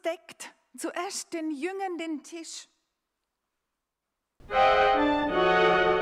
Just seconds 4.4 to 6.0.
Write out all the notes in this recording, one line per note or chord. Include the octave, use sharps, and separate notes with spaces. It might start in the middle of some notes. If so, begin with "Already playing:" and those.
G#4 C5 D#5 E5 F#5 G5
D4 A5
F3 F#4 A4 C#5 D#5 F#5